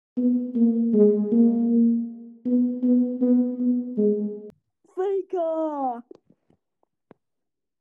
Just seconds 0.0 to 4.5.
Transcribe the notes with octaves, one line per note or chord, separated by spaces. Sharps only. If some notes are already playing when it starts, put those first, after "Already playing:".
B3
A#3
G#3
A#3
B3
B3
B3
B3
G#3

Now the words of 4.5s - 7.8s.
Faker!